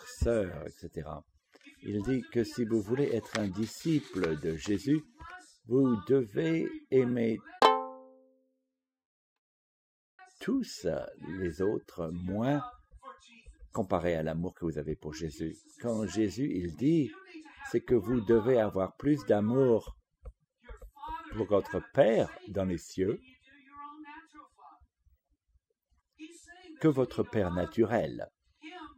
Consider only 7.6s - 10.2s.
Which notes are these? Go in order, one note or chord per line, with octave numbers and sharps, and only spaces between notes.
C4 A4